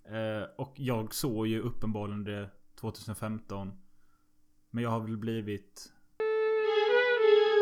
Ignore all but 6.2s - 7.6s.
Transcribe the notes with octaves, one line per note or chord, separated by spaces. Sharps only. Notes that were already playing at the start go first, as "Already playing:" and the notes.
Already playing: A4
G#4 G#5
B4
G#4 A4 G#5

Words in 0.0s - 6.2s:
Eh, och jag såg ju uppenbarligen det 2015. Men jag har väl blivit